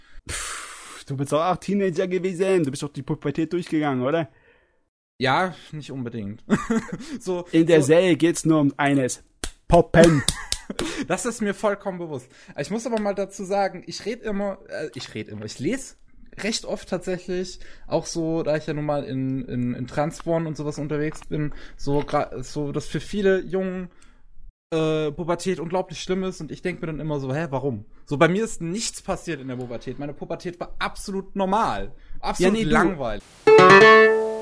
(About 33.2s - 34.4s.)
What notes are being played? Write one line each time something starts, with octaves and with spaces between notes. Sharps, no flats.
A4
F#3
G3
A3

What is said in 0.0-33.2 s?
Pff, du bist auch Teenager gewesen, du bist doch die Pubertät durchgegangen, oder? Ja, nicht unbedingt. so, In der so, Serie geht's nur um eines. Poppen. das ist mir vollkommen bewusst. Ich muss aber mal dazu sagen, ich rede immer, äh, ich rede immer, ich lese recht oft tatsächlich, auch so, da ich ja nun mal in, in, in Transborn und sowas unterwegs bin, so, so, dass für viele Jungen äh, Pubertät unglaublich schlimm ist und ich denke mir dann immer so, hä, warum? So, bei mir ist nichts passiert in der Pubertät. Meine Pubertät war absolut normal. Absolut ja, nee, langweilig.